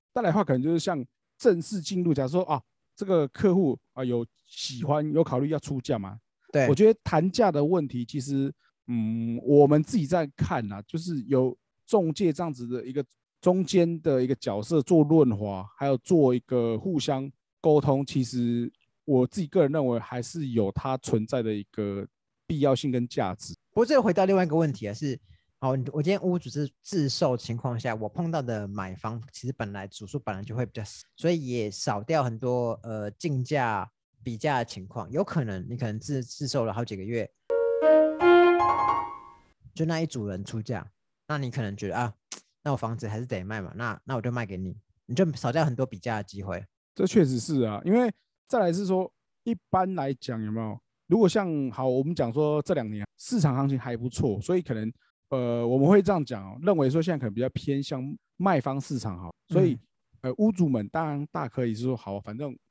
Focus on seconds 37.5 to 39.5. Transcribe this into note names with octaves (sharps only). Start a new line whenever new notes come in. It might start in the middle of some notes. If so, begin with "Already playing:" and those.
Already playing: A#4 C#5
D#4
F4 G#5 C6
G#5 C6
A#5 C#6
G#5 C6
A#5 C#6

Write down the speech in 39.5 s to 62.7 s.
就那一组人出价，那你可能觉得啊。那我房子还是得卖嘛，那那我就卖给你，你就少掉很多比价的机会。这确实是啊，因为再来是说，一般来讲有没有？如果像好，我们讲说这两年市场行情还不错，所以可能呃我们会这样讲哦，认为说现在可能比较偏向卖方市场好，所以呃屋主们当然大可以是说好，反正